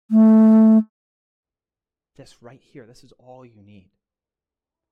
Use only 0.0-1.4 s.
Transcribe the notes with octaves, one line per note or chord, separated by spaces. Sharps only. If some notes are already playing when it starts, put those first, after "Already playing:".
A3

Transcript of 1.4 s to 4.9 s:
this right here, this is all you need.